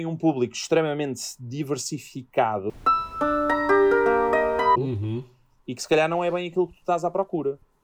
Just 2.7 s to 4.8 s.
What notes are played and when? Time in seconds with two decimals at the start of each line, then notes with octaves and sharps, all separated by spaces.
2.86 E6
3.21 D4
3.49 A#5
3.69 G4
3.91 A#4
4.06 A#3
4.33 D#5
4.59 B5